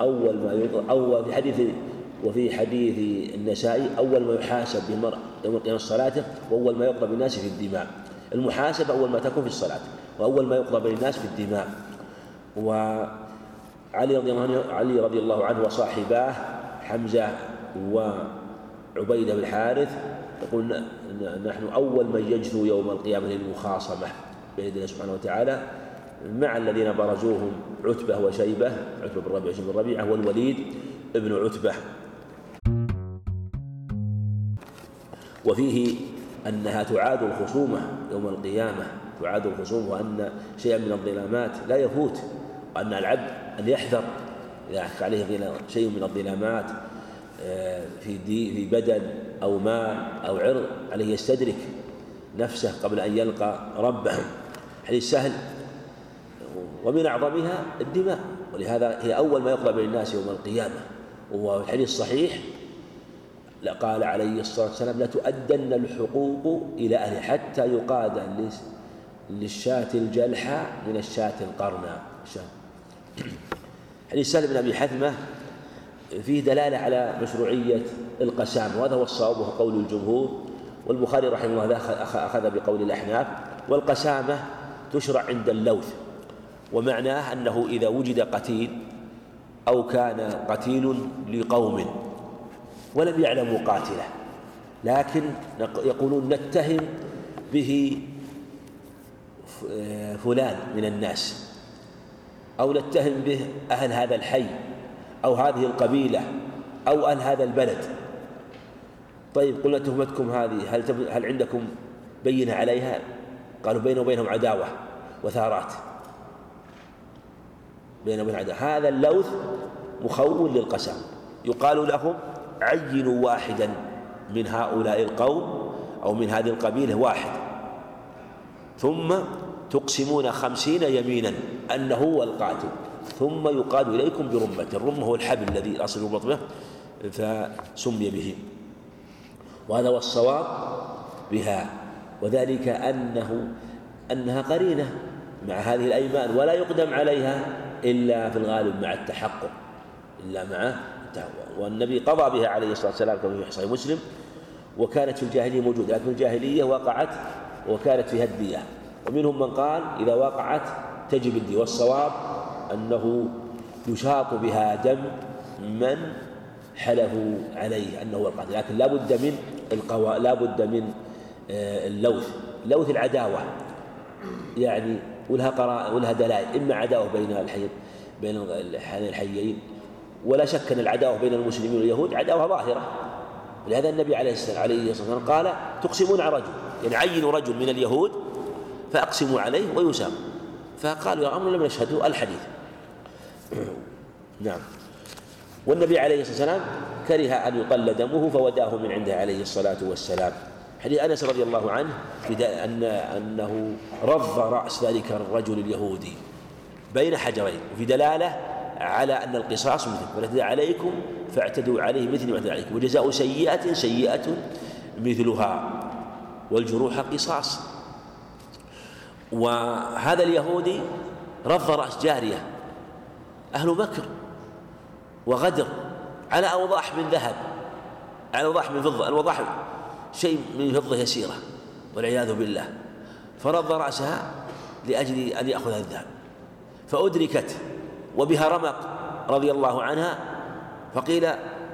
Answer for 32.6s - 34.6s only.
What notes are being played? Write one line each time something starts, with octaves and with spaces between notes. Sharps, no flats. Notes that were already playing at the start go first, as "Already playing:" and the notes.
A#2
F#2
F#2
C#3
G#2